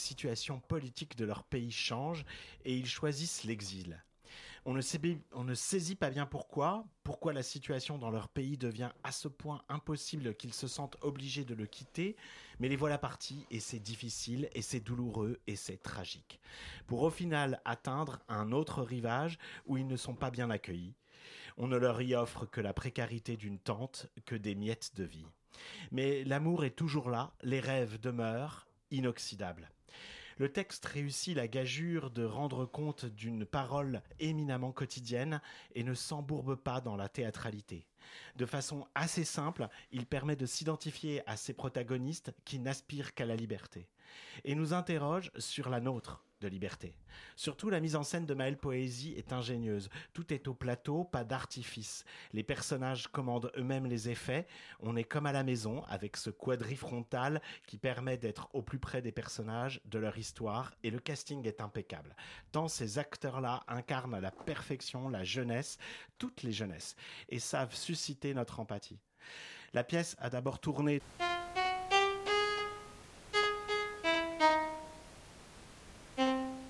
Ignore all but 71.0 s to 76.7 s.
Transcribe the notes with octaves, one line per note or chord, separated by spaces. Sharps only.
F4
F#4
G4
G#4
G#4
G#4
E4
D#4
C4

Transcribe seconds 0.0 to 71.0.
situation politique de leur pays change et ils choisissent l'exil. On ne, saisit, pas bien pourquoi, pourquoi la situation dans leur pays devient à ce point impossible qu'ils se sentent obligés de le quitter, mais les voilà partis et c'est difficile et c'est douloureux et c'est tragique. Pour au final atteindre un autre rivage où ils ne sont pas bien accueillis. On ne leur y offre que la précarité d'une tente, que des miettes de vie. Mais l'amour est toujours là, les rêves demeurent inoxydables. Le texte réussit la gageure de rendre compte d'une parole éminemment quotidienne et ne s'embourbe pas dans la théâtralité. De façon assez simple, il permet de s'identifier à ces protagonistes qui n'aspirent qu'à la liberté et nous interroge sur la nôtre, de liberté. Surtout, la mise en scène de Maël Poésie est ingénieuse. Tout est au plateau, pas d'artifice. Les personnages commandent eux-mêmes les effets. On est comme à la maison, avec ce quadrifrontal qui permet d'être au plus près des personnages, de leur histoire, et le casting est impeccable. Tant ces acteurs-là incarnent la perfection la jeunesse, toutes les jeunesses, et savent susciter notre empathie. La pièce a d'abord tourné